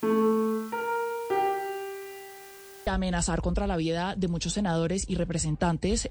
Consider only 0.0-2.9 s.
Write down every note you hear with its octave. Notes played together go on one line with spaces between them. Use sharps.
A3
A#4
G4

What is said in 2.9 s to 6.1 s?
a amenazar contra la vida de muchos senadores y representantes